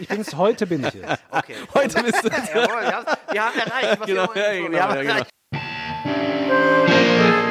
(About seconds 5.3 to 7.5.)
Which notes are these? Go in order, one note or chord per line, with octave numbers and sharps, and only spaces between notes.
D#2 A5
C#4 D4 G4
C5
F3 A#3
G#4 A4 D#5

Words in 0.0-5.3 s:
Ich bin es heute, bin ich jetzt. Okay. Heute bist du es. Jawohl, wir haben erreicht, was genau, wir ja, genau, wir haben ja, erreicht.